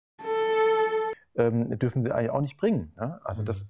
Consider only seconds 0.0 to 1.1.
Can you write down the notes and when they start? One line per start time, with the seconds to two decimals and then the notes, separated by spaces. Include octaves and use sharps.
0.23 A4